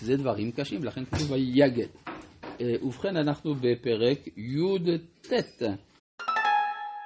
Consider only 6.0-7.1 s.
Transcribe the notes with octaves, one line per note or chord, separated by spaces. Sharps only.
F6
E6
A5
G#5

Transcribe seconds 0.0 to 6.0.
זה דברים קשים, לכן כתוב ויגד. אה, ובכן, אנחנו בפרק י"ט,